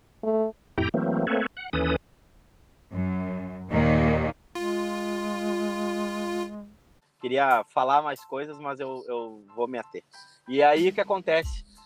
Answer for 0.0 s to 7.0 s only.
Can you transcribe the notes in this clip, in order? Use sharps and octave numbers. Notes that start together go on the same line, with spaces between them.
A3
F2 A2 E4 G4 G5 A#5
E3 F#3 A3 A#3 C4
A3 A#3 C4 A4 B4 C#5
F#5
D#2 E3 C#4 A4 B4 D#6
F#2
D#2 A#2 D#3 A#3
G#3 F4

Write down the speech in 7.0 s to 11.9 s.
Queria falar mais coisas, mas eu, eu vou me ater. E aí, o que acontece?